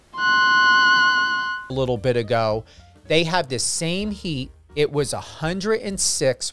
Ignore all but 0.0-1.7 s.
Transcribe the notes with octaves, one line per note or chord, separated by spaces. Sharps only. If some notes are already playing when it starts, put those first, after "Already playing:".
C6 F#6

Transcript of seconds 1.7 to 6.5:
little bit ago. They have the same heat. It was 106